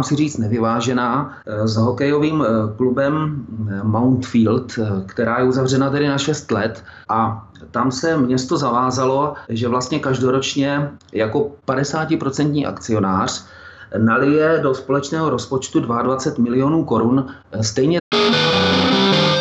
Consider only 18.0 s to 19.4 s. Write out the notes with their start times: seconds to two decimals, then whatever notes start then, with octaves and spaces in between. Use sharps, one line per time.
18.13 A#3 G#4
18.32 D#3 B4
18.52 F#2
18.72 C4
18.92 G3
19.12 D#3 C5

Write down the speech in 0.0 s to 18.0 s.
si říct nevyvážená s hokejovým klubem Mountfield, která je uzavřena tedy na 6 let a tam se město zavázalo, že vlastně každoročně jako 50% akcionář nalije do společného rozpočtu 22 milionů korun, stejně